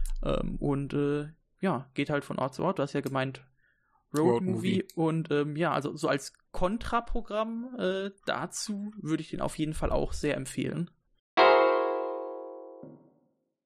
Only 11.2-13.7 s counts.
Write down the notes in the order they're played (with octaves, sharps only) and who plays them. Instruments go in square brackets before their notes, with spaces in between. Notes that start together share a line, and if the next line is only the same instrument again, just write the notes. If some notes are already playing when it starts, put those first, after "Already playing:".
[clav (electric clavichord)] E4 F#4 G#4 A#4 C5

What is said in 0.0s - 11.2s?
Ähm, und äh, ja, geht halt von Ort zu Ort. Du hast ja gemeint, Road, Road Movie. Movie. Und ähm, ja, also so als Kontraprogramm äh, dazu würde ich den auf jeden Fall auch sehr empfehlen.